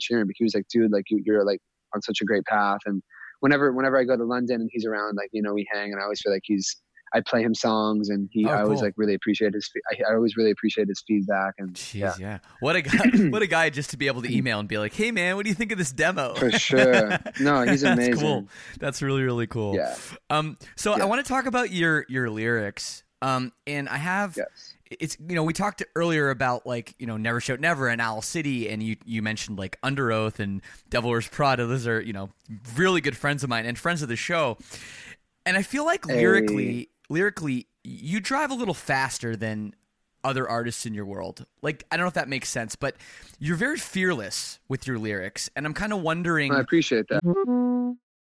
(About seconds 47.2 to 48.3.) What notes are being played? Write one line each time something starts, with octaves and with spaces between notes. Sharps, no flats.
F3
G4
B3